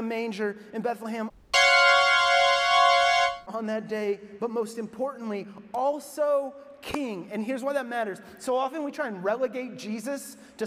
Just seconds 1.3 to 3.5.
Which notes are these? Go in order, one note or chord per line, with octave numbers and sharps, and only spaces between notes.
C#5 F5 F#5 C6 C#6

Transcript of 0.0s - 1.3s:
the manger in Bethlehem